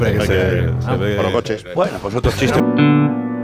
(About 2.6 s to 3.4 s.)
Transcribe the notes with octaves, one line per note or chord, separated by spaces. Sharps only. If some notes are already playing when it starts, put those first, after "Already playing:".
Already playing: A#2 F#3 B3 D4
D3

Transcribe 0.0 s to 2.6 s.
Se ve que se- se Vamos. ve- Por los coches. Bueno, pues otros chistes.